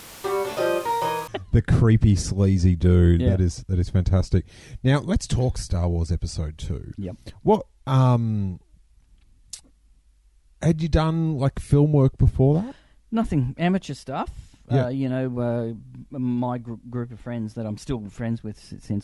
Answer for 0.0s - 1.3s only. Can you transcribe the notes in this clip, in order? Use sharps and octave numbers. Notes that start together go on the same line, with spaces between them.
G3 F#4
A3 D4
F3 G3 D#5
A#4
E3 A#4 D#5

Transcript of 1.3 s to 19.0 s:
the creepy sleazy dude. Yeah. That is that is fantastic. Now let's talk Star Wars Episode Two. yep. What um had you done like film work before that? Nothing amateur stuff. Yeah. Uh, you know, uh, my gr- group of friends that I'm still friends with since